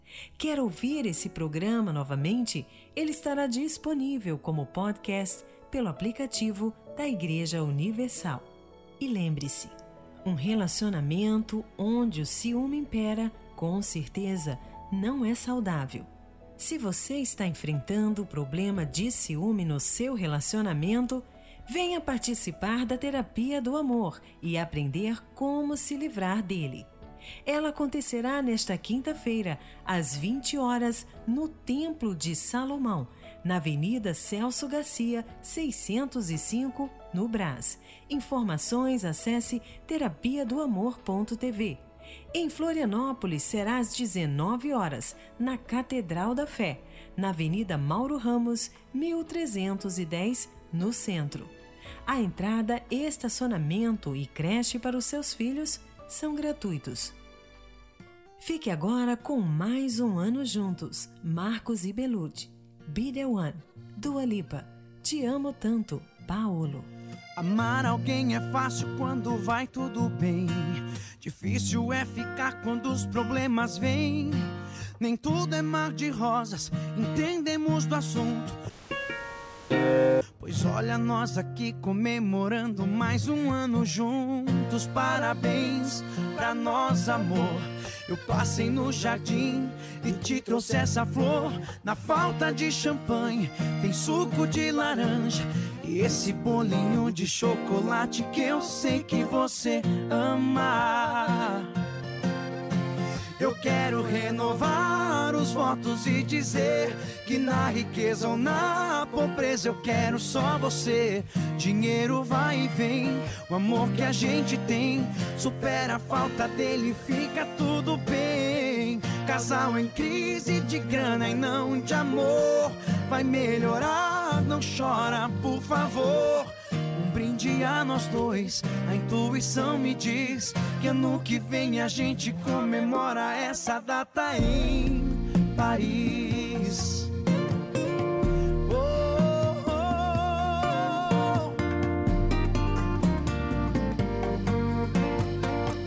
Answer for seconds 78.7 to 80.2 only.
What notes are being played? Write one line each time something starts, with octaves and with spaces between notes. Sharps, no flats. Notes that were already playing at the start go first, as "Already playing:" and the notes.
C#5
A#4
C3 D#3 A#4 F#5